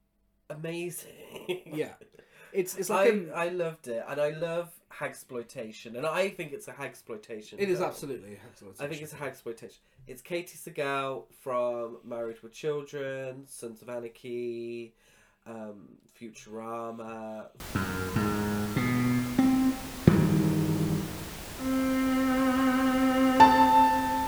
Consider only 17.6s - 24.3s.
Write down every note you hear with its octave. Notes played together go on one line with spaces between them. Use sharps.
F#2
G#2
B2
C4
G2 D#3 E3 G3
C4
A5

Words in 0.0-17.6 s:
amazing. yeah, it's it's like a, I loved it, and I love hagsploitation, and I think it's a hagsploitation. it is film. absolutely. I think it's a hagsploitation. It's Katie Segal from Married with Children, Sons of Anarchy, um, Futurama.